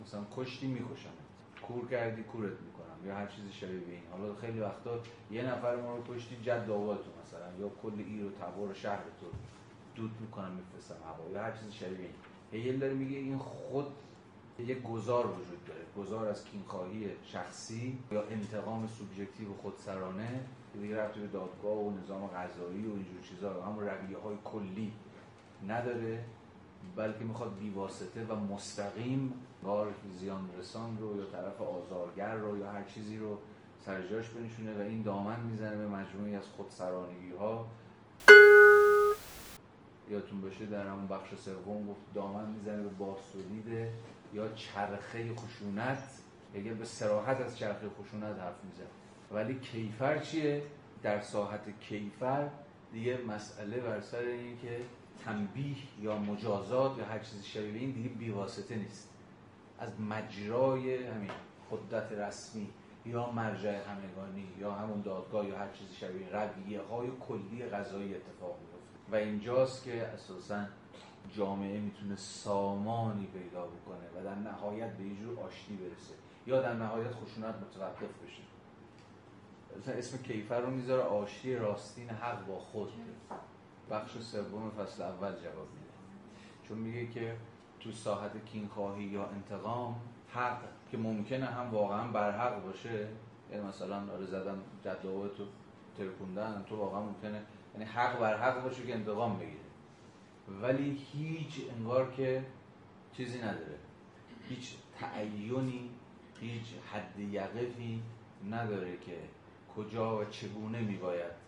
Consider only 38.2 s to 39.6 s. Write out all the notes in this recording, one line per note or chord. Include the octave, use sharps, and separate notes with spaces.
G#4 F#6